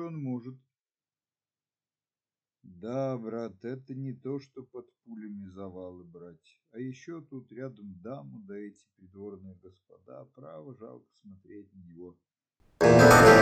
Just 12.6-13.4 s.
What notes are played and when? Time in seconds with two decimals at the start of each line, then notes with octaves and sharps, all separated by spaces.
12.81 E2 A#2
12.99 D3 B3 C4
13.11 C4 A4 D5 D#5 F#5
13.23 A1 F2 E3 F4 G4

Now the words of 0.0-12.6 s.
он может? Да, брат, это не то, что под пулями завалы брать. А еще тут рядом даму, да эти придворные господа. Право, жалко смотреть на него.